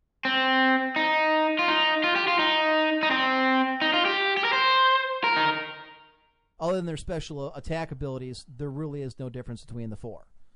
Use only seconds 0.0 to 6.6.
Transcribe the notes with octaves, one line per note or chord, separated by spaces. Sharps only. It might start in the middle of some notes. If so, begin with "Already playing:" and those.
C4
D#4
F4
D#4
F4
G4
F4
D#4
D#4
C4
D#4
F4
G4
G4
A#4
C5
A#4
D#4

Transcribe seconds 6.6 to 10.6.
Other than their special attack abilities, there really is no difference between the four.